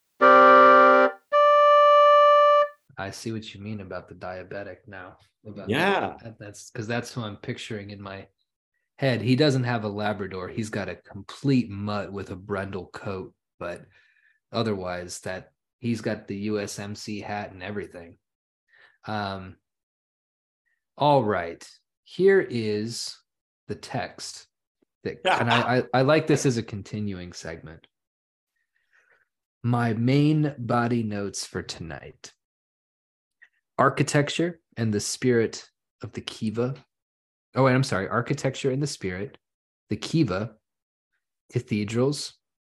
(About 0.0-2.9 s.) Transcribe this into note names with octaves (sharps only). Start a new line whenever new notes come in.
C4 G4 A#4 D5
D5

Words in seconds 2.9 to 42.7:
I see what you mean about the diabetic now. About yeah, that. that's because that's who I'm picturing in my head. He doesn't have a Labrador. He's got a complete mutt with a brindle coat, but otherwise that he's got the USMC hat and everything. Um, all right, here is the text that, and I, I, I like this as a continuing segment. My main body notes for tonight architecture and the spirit of the Kiva. Oh, wait, I'm sorry. Architecture and the spirit, the Kiva, cathedrals,